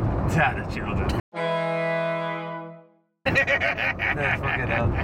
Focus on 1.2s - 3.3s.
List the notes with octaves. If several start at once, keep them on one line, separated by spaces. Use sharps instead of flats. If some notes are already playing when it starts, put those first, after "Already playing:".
E3 G#3 B4